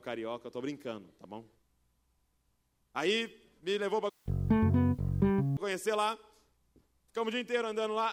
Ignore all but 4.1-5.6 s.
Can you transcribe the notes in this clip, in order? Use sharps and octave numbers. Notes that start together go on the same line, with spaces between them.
F#1
A3
F#2 C#3
B3
F#1
G3
C#3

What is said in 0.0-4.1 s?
carioca, eu estou brincando, tá bom? Aí me levou para